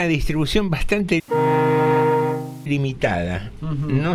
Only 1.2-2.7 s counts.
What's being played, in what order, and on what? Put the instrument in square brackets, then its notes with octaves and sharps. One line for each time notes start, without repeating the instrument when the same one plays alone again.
[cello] C3 D#3 [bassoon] A#4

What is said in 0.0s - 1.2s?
distribución bastante